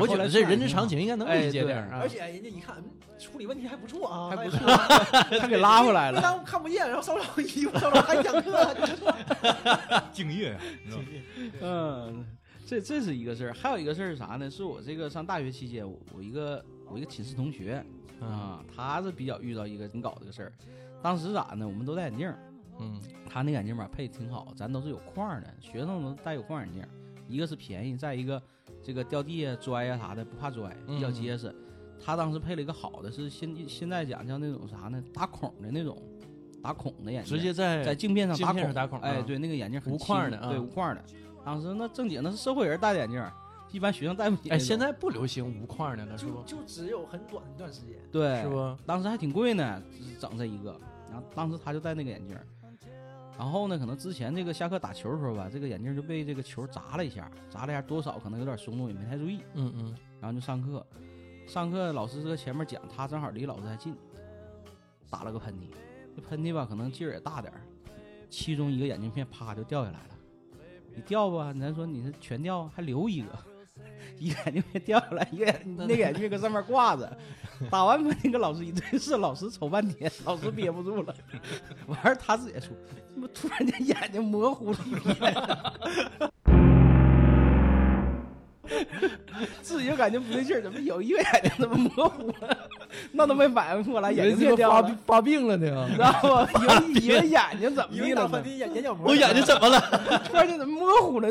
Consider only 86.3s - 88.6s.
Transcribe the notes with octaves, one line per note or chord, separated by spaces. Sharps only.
C2 C3 F3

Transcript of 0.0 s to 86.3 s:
我觉得这人之常情，应该能理解点儿啊。而且人家一看，嗯，处理问题还不错啊，还不错。他给拉回来了。平常看不见，然后稍稍衣服，稍稍还讲课。敬业呀，你知道吗嗯，这这是一个事儿，还有一个事儿是啥呢？是我这个上大学期间，我我一个我一个寝室同学啊，他是比较遇到一个挺搞这个事儿。当时咋呢？我们都戴眼镜儿，嗯他那眼镜吧配的挺好，咱都是有框儿的，学生都戴有框眼镜儿，一个是便宜，再一个这个掉地下摔呀、啥的不怕摔，比较结实。他当时配了一个好的，是现现在讲叫那种啥呢？打孔的那种，打孔的眼镜，直接在在镜片上打孔，哎，啊对，那个眼镜很无框的啊对，无框的。当时那正经那是社会人戴的眼镜儿，一般学生戴不起哎，现在不流行无框的了，是不？就就只有很短一段时间，对，是不？当时还挺贵呢，只整这一个。然后当时他就戴那个眼镜，然后呢，可能之前这个下课打球的时候吧，这个眼镜就被这个球砸了一下，砸了一下多少可能有点松动，也没太注意。嗯嗯然后就上课，上课老师搁前面讲，他正好离老师还近，打了个喷嚏，这喷嚏吧可能劲儿也大点儿，其中一个眼镜片啪就掉下来了。你掉吧，咱说你是全掉，还留一个，一个眼镜没掉下来，一个眼那个眼镜搁上面挂着，打完喷嚏跟老师一对视，老师瞅半天，老师憋不住了，完事儿他自己说，怎么突然间眼睛模糊了一片，